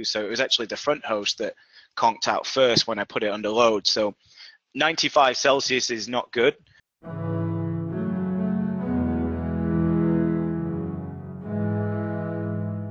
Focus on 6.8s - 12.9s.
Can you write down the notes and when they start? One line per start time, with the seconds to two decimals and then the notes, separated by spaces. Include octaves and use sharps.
7.03 G#2 C#3 E3
7.91 F#2 C#3 F#3 A3
8.35 F#3 A3
8.79 E2 B2 G#3 B3
9.23 E3 G#3
9.67 E2 B2
10.55 F#2 C#3
11.42 G#2 E3 G#3
12.30 G#2